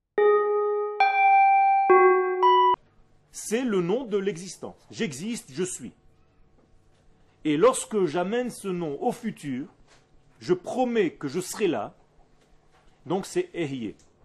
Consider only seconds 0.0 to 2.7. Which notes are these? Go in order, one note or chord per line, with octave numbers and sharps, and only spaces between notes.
G#4
G5
F#4
B5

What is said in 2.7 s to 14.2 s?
C'est le nom de l'existence. J'existe, je suis. Et lorsque j'amène ce nom au futur, je promets que je serai là. Donc c'est Ehyeh.